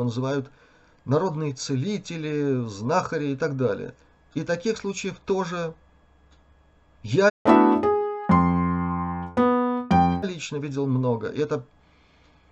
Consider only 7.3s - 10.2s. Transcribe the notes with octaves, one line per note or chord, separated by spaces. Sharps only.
A3 B3 D4 E4 F#4 E5
G#4
F2 C6
B3
F2 G5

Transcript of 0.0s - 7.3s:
называют народные целители, знахари и так далее. И таких случаев тоже я